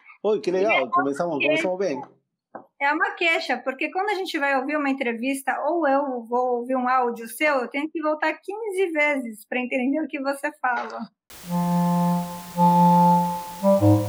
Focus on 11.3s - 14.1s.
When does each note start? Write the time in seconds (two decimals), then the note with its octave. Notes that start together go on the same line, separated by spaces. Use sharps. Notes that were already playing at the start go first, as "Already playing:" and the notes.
11.46 F3
12.54 F3
13.63 G3
13.80 G#2